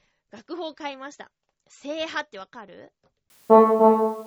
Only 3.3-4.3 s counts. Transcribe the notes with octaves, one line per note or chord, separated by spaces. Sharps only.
A3
A3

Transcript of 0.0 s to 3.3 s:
楽譜を買いました。正派ってわかる？